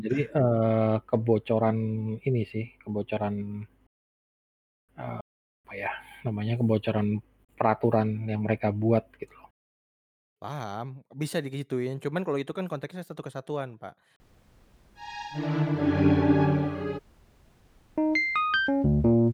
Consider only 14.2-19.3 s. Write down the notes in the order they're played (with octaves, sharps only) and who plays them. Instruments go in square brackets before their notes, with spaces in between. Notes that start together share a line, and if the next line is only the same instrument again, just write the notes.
[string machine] G#5 A#5
D3 D#3 D4 E4
F#2 D3 C#4 D4 G4 G#5
G#4
[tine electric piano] D#4
C7
D#6
G6
C#4
D2
A#2